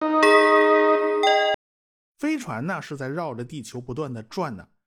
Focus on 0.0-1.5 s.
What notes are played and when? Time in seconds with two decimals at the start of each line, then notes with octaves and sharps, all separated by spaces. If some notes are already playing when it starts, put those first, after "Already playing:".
0.01 D#4
0.23 G#4 B6
1.23 D#5 G5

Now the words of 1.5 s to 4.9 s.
飞船呢是在绕着地球不断的转的，